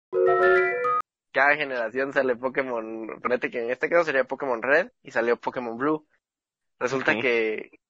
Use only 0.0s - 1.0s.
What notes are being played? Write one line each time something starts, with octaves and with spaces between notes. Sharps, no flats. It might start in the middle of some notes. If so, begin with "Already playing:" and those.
F#4 A#4 C5
F5 E6 A#6
F#4 C#5 F5 F6 A6
G#6 B6 D7
B4
D#6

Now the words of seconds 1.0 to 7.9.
cada generación sale Pokémon, fíjate que en este caso sería Pokémon Red y salió Pokémon Blue. Resulta que